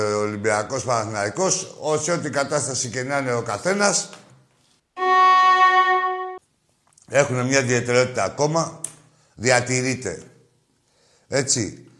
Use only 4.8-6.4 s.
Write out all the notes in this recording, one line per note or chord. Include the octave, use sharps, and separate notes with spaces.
F#4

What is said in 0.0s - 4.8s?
Ολυμπιακός Παναθηναϊκός, όσο ό,τι κατάσταση και να είναι ο καθένας,